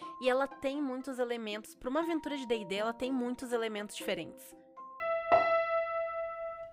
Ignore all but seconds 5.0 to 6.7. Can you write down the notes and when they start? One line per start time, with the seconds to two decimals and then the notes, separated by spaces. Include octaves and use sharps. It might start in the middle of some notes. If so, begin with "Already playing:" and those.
Already playing: E5
5.32 E5